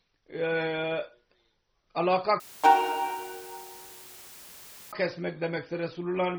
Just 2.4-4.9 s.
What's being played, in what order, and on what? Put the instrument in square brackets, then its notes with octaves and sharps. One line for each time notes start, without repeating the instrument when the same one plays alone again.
[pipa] F#4 A#4 G5 A#5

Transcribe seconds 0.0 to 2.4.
e, alaka